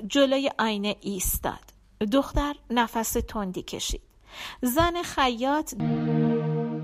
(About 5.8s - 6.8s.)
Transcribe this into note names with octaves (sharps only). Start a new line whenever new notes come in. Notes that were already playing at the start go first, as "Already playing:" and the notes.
Already playing: D#3 A#3 D#4